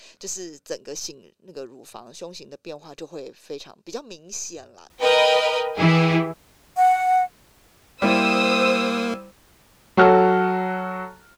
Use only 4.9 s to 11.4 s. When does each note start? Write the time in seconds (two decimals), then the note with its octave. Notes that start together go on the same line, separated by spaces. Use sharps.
5.01 A#4 B4 D#5 G5
5.77 E3 E4 G4 G#4
6.77 F#5
8.02 G3 A#3 E4 C5 D#6 E6
9.97 F#3 F#4 A4 F6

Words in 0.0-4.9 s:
就是整个型那个。乳房胸型的变化就会非常比较明显了。